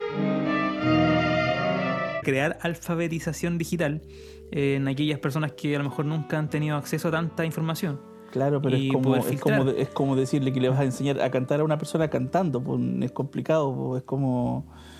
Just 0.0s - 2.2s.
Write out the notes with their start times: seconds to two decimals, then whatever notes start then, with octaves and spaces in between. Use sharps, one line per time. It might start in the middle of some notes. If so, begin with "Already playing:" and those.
Already playing: G#4 A#4
0.13 D3 G3 C4 D#4
0.46 D5 E5
0.78 E2 B2 F#3 A#3 D#4 D#5 F5
1.44 C3 D#3 F#3
1.77 D5 E5